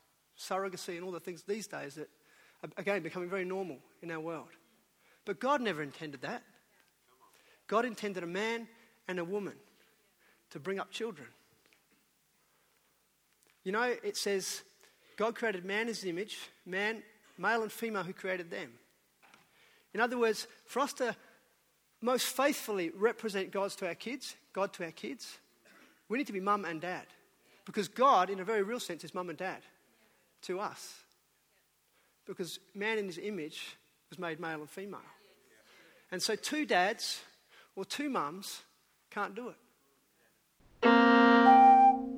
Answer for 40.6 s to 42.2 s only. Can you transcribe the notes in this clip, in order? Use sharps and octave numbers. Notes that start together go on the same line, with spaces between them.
A#3 C4
G5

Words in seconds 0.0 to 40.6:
surrogacy and all the things these days that again, becoming very normal in our world. But God never intended that. God intended a man and a woman to bring up children. You know, it says God created man in his image, man, male and female, who created them. In other words, for us to most faithfully represent God to our kids, God to our kids, we need to be mum and dad. Because God, in a very real sense, is mum and dad to us. Because man in his image was made male and female. And so two dads or two mums can't do it.